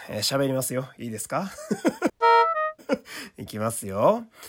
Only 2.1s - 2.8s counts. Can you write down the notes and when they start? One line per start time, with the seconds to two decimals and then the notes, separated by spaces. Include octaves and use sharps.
2.22 A#4 E5
2.55 D#5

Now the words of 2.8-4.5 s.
いきますよ。